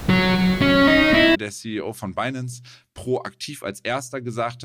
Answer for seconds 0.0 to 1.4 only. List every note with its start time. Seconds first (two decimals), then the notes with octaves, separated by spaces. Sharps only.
0.09 F#3
0.61 C#4
0.87 D#4
1.14 E4